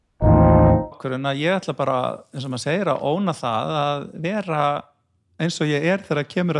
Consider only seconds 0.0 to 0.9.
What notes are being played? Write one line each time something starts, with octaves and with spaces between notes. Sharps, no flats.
A1 D#2 A2 F3 C4 D#4